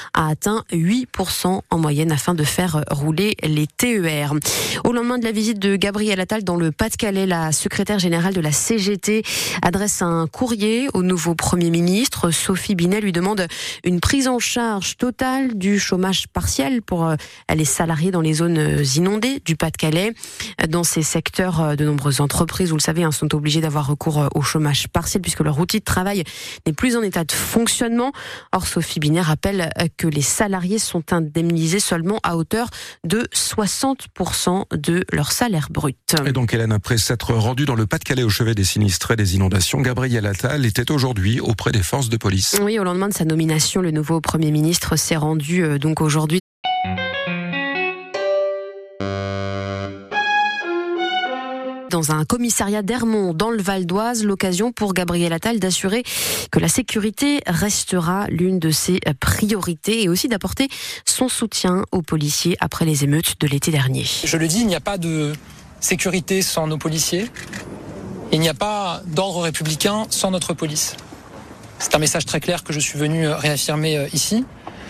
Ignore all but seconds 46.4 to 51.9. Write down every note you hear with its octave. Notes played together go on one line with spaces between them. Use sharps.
F#5
F#2
C5
C#5
F3
C#4
F#4
G4 D5
G2
G#5
F4
F#5
C4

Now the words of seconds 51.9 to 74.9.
dans un commissariat d'Hermont, dans le Val d'Oise, l'occasion pour Gabriel Attal d'assurer que la sécurité restera l'une de ses priorités et aussi d'apporter son soutien aux policiers après les émeutes de l'été dernier. Je le dis, il n'y a pas de sécurité sans nos policiers. Il n'y a pas d'ordre républicain sans notre police. C'est un message très clair que je suis venu réaffirmer euh, ici.